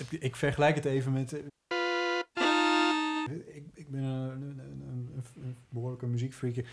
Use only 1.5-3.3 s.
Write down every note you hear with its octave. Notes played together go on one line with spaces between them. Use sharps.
F4 B4
D#4 F4 A5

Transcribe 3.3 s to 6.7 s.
Ik, ik ben een, een, een, een, een behoorlijke muziekfreak.